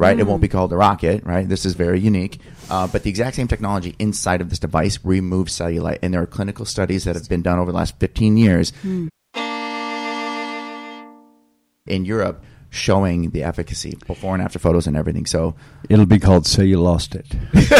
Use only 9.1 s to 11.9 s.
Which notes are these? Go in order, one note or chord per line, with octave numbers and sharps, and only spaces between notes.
A#3 D4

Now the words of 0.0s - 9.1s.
Right, it Mm. won't be called a rocket. Right, this is very unique. Uh, but the exact same technology inside of this device removes cellulite, and there are clinical studies that have been done over the last 15 years Hmm.